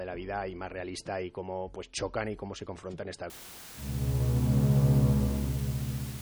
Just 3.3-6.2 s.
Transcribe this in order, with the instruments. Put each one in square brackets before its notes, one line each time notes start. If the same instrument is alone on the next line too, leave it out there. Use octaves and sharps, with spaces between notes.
[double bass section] C#2 B2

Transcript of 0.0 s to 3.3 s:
de la vida y más realista y cómo pues chocan y cómo se confrontan estas